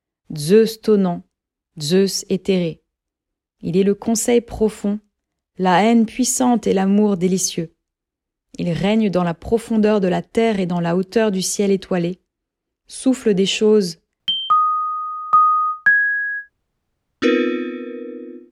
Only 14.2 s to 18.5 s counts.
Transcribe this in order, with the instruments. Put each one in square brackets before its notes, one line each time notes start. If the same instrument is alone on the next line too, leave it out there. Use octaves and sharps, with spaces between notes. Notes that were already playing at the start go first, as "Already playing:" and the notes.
[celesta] G7
D#6
D#6
G#6
[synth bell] B3 C4 D#4 F4 A#4 B4